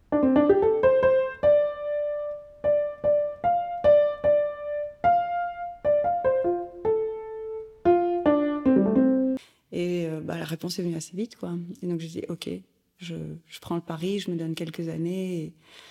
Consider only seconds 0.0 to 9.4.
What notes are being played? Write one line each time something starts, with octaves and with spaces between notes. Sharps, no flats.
D4
C4
D4
G4
A4
C5
C5
D5
D5
D5
F5
D5
D5
F5
D5
F5
C5
F4
A4
F4
D4
C4
G3
A3
C4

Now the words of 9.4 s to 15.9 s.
Et euh, bah, la réponse est venue assez vite, quoi. Et donc j'ai dit, ok, je, je, prends le pari, je me donne quelques années